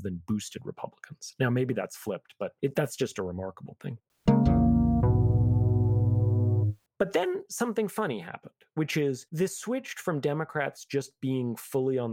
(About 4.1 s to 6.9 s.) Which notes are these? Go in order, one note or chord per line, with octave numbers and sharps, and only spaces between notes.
C#3 G#3 A#3
A#1 E2 C#3
G#2 B2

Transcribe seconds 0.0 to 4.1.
than boosted Republicans. Now, maybe that's flipped, but it, that's just a remarkable thing.